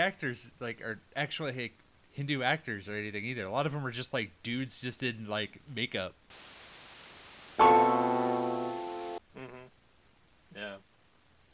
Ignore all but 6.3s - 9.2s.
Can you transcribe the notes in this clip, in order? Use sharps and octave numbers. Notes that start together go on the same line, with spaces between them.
B2 A3 C4 F4 A4 C#6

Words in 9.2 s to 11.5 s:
hmm Yeah.